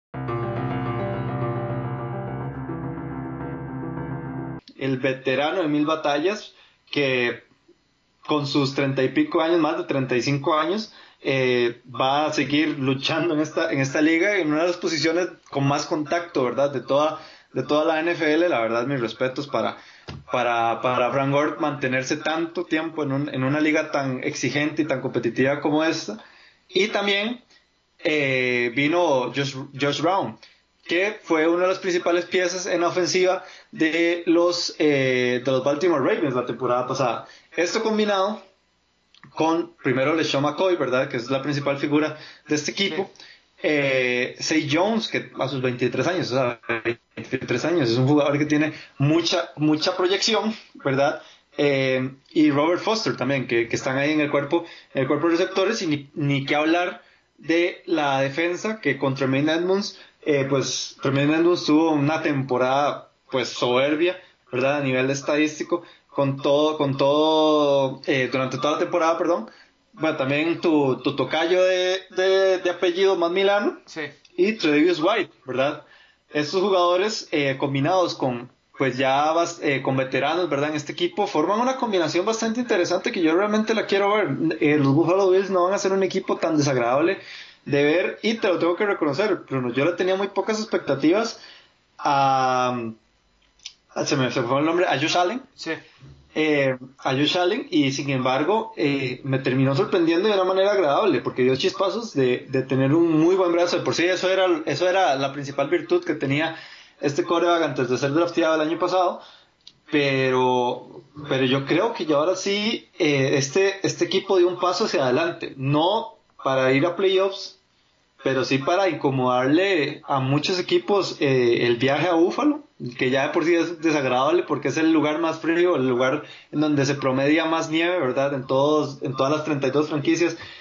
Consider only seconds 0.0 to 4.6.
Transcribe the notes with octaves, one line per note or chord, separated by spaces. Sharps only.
C2
A#2
G3
C2
C2
A#2
G3
C2
C2
A#2
G3
C2
C2
A#2
G3
C2
C#2
C3
E3
C#2
C#2
C3
E3
C#2
C#2
C3
E3
C#2
C#2
C3
E3